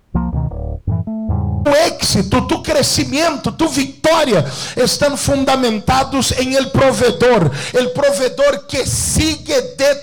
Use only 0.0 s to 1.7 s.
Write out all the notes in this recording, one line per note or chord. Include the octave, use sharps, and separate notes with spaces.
C2 F3 A#3
C#2 B2 D#3
D1
F#2 A2 E3
A3
E2 G#2 C#3 G3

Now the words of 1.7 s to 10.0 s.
éxito, tu crescimento, tu vitória estão fundamentados em el provedor, el provedor que sigue de